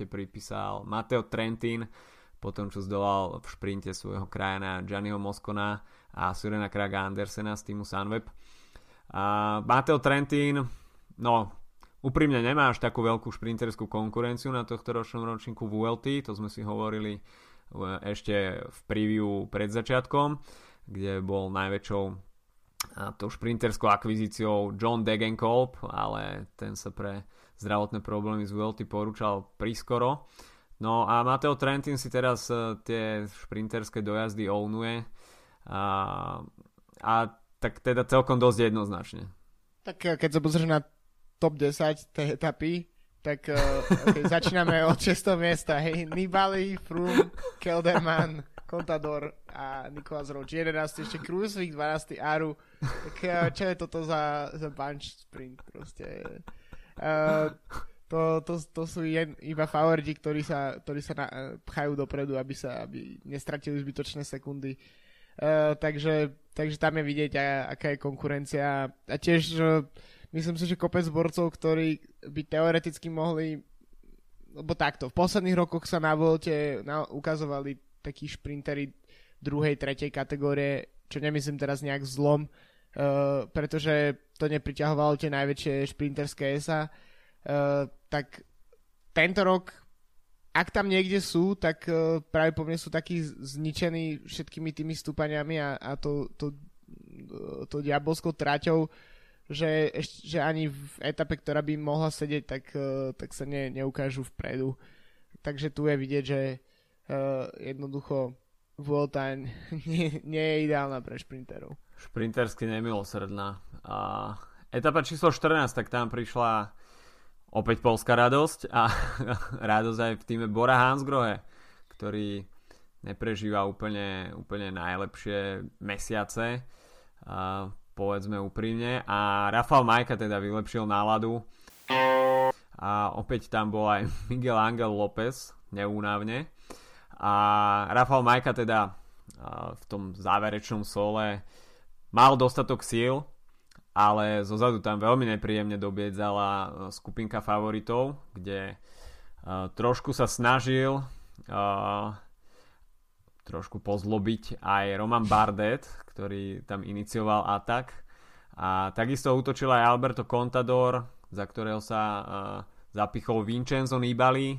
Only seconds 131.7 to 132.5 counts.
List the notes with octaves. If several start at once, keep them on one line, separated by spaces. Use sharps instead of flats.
C3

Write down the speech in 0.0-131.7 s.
pripísal Mateo Trentin, potom čo zdolal v šprinte svojho krajana Gianniho Moscona a Surena Kraga Andersena z týmu Sunweb. A Mateo Trentin, no, úprimne nemá až takú veľkú šprinterskú konkurenciu na tohto ročnom ročníku VLT, to sme si hovorili ešte v preview pred začiatkom, kde bol najväčšou tou šprinterskou akvizíciou John Degenkolb, ale ten sa pre zdravotné problémy z VLT porúčal prískoro. No a Mateo Trentin si teraz e, tie šprinterské dojazdy ownuje a, a tak teda celkom dosť jednoznačne. Tak e, keď sa pozrieš na top 10 tej etapy, tak uh, okay, začíname od 6. miesta. Hej, Nibali, Froome, Kelderman, Contador a Nikolás Roach. 11. ešte Kruisvik, 12. Aru. Tak uh, čo je toto za, za bunch sprint proste? Uh, to, to, to sú jen, iba favoriti, ktorí sa, ktorí sa na, pchajú dopredu, aby sa aby nestratili zbytočné sekundy. Uh, takže, takže tam je vidieť, a, aká je konkurencia. A tiež uh, myslím si, že kopec borcov, ktorí by teoreticky mohli lebo takto, v posledných rokoch sa na volte na, ukazovali takí šprintery druhej, tretej kategórie, čo nemyslím teraz nejak zlom, uh, pretože to nepriťahovalo tie najväčšie šprinterské ESA, uh, tak tento rok ak tam niekde sú, tak uh, práve po mne sú takí zničení všetkými tými stúpaniami a, a to, to, to, diabolskou traťou, že, že ani v etape, ktorá by mohla sedieť, tak, uh, tak sa ne, neukážu vpredu. Takže tu je vidieť, že uh, jednoducho Vuelta nie, nie je ideálna pre šprinterov. Šprintersky nemilosrdná. A etapa číslo 14, tak tam prišla opäť polská radosť a radosť aj v týme Bora Hansgrohe, ktorý neprežíva úplne, úplne najlepšie mesiace. A povedzme úprimne. A Rafael Majka teda vylepšil náladu